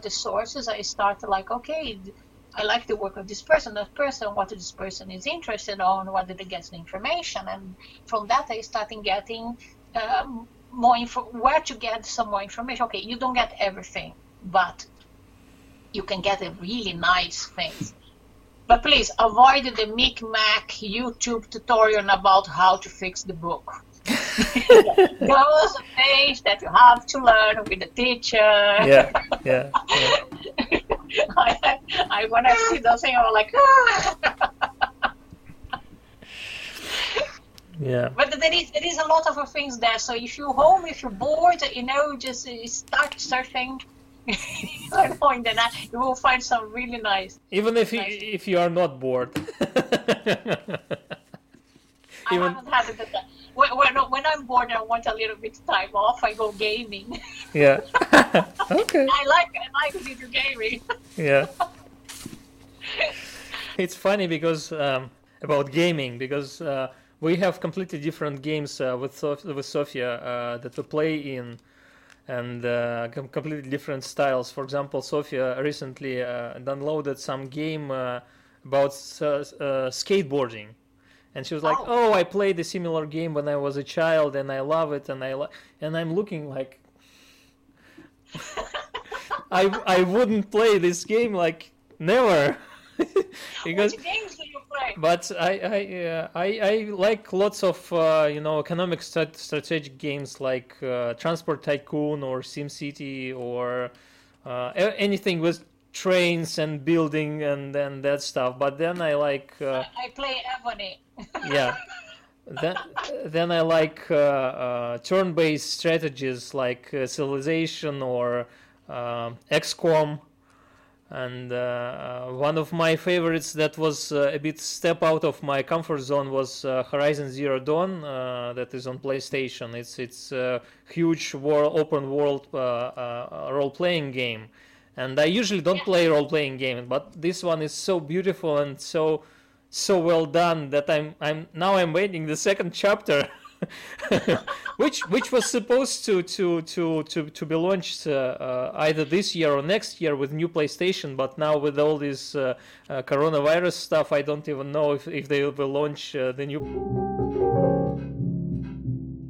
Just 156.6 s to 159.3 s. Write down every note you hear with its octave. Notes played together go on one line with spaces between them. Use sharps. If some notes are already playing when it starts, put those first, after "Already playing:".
Already playing: C2 G#4
G4
C3 G3
G4
C#2 G#4
G#4
G4 A#4
C#3 F3 C#5
G#4 C5
C#2
C#3 F3 G#3
C2
C3 E3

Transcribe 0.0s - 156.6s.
the sources. I started like, okay, I like the work of this person, that person, what this person is interested on, what did they get the information, and from that I started getting um, more info, where to get some more information. Okay, you don't get everything, but you can get a really nice things. But please avoid the Mic-Mac YouTube tutorial about how to fix the book. Those things that you have to learn with the teacher. yeah, yeah, yeah. I, I when I see those things, I'm like, ah. yeah. but there is there is a lot of things there. So if you're home, if you're bored, you know, just uh, start surfing. I know in the night you will find some really nice. Even if you, if you are not bored. I Even haven't had it. When, when, when I'm bored and I want a little bit of time off, I go gaming. yeah. okay. I like I like video gaming. Yeah. It's funny because um, about gaming because uh, we have completely different games uh, with Sof- with Sofia uh, that we play in, and uh, com- completely different styles. For example, Sofia recently uh, downloaded some game uh, about uh, skateboarding. And she was like, Oh. "Oh, I played a similar game when I was a child, and I love it." And I li-. and I'm looking like, I I wouldn't play this game like never, because Which games do but I I, uh, I I like lots of uh, you know economic strat- strategic games like uh, Transport Tycoon or SimCity or uh, anything with trains and building and then that stuff. But then I like uh, I play Ebony. yeah. Then, then I like uh, uh, turn-based strategies like uh, Civilization or um XCOM and uh, one of my favorites that was uh, a bit step out of my comfort zone was uh, Horizon Zero Dawn that is on PlayStation. It's it's a huge world, open world role playing game, and I usually don't play role playing games, but this one is so beautiful and so so well done that I'm I'm now I'm waiting the second chapter. which which was supposed to to to to, to be launched uh, uh, either this year or next year with new PlayStation, but now with all this uh, uh coronavirus stuff, I don't even know if, if they will launch uh, the new